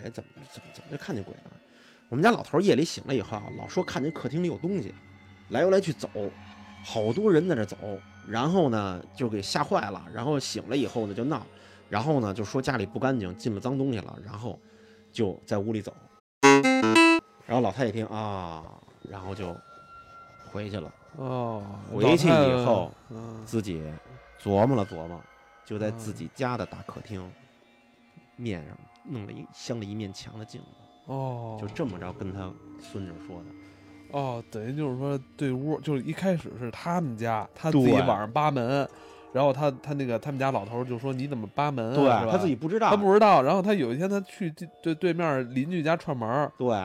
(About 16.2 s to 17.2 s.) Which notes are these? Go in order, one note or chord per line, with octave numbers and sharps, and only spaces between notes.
C#3
C4
A2
E4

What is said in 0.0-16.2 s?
怎么怎么怎么就看见鬼了？我们家老头夜里醒了以后啊，老说看见客厅里有东西，来游来去走，好多人在这走，然后呢就给吓坏了，然后醒了以后呢就闹，然后呢就说家里不干净，进了脏东西了，然后就在屋里走，